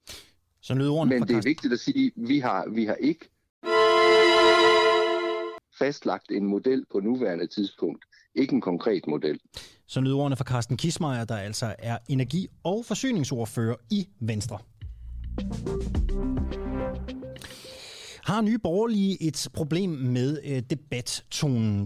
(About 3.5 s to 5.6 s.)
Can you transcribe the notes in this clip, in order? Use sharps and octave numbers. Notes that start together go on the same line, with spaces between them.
F4 A4 E5 B5 C6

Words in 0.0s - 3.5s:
Så lød Men det er vigtigt at sige, at vi har, vi har ikke